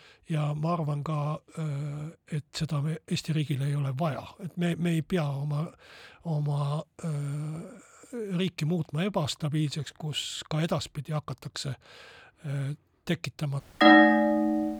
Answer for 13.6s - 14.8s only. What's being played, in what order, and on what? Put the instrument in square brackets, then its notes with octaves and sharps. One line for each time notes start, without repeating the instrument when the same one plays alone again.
[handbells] A3 D#4 D5 F#5 D#6 A#6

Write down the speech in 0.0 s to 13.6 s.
Ja ma arvan ka, äh, et seda me Eesti riigil ei ole vaja, et me, me ei pea oma, oma äh, riiki muutma ebastabiilseks, kus ka edaspidi hakatakse tekitama